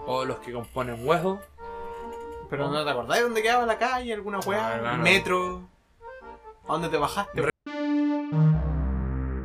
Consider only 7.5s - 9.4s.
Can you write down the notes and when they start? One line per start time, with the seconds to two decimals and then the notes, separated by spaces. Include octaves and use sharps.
7.66 D4
8.32 D#3
8.54 C2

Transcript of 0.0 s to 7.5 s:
o los que componen huesos. ¿Pero no te acordás dónde quedaba la calle? ¿Alguna weá? Ah, hermano. ¿Metro? ¿A dónde te bajaste? weón?